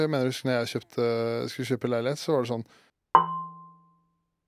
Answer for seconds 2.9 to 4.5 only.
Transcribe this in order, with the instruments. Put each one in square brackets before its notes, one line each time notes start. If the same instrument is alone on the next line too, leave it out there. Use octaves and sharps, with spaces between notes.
[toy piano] C6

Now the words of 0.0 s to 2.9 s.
For jeg mener husker når jeg kjøpte, skulle kjøpe leilighet, så var det sånn